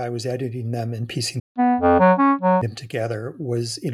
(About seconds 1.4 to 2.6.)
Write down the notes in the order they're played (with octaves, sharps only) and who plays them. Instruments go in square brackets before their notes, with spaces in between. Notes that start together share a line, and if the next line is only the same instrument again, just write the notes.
[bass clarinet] B3
F2
F#3
C#4
F#3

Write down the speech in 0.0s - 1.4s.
I was editing them and piecing